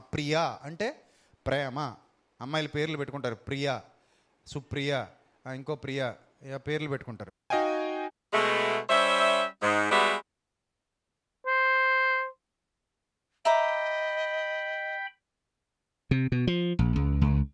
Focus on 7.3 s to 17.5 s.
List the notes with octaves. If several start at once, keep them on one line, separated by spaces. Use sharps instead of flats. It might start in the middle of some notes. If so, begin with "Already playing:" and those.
D#4 F#4 D#5 F5 G5 G#5
B2 G#3 A3
G3 C#4 C5 E5
G#2
G3 G#3 B3 F#4 G4 E5
C5
D#5 E5 G5 A#5 B5 D6
C3
B2
F3
A#1
C#2
C#2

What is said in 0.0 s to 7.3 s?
ప్రియ అంటే ప్రేమ. అమ్మాయిల పేర్లు పెట్టుకుంటారు. ప్రియ సుప్రియ ఇంకో ప్రియ పేర్లు పెట్టుకుంటారు.